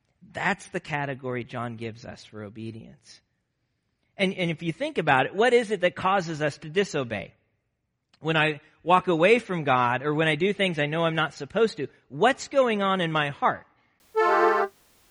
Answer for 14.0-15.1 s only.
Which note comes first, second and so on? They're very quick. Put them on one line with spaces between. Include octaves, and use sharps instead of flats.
A4 F4 G#3 G4